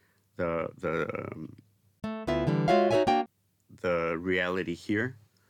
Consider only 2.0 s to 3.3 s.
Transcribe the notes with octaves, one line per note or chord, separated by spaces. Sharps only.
A3
D2 B3 E4 F4 E5
D3 E3 G3
G#3 F4 F#4 C#5 E5 F5
D#4 F#4 A4 C#5 E5 G#5
A#3 D4 F#4 G5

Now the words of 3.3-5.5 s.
the reality here